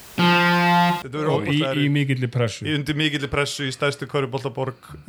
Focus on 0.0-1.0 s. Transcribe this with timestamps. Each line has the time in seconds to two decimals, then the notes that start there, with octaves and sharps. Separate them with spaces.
0.19 F3